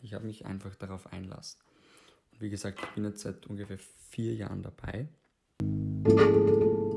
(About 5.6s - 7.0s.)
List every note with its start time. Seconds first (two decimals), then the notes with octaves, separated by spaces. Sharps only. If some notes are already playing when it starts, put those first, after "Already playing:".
Already playing: G#1 D#3
6.05 G#2 F3 A#3 C#4 E4 A4
6.20 G#4
6.33 G#4
6.47 A4
6.61 A4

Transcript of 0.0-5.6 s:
Ich habe mich einfach darauf einlassen. Und wie gesagt, ich bin jetzt seit ungefähr vier Jahren dabei,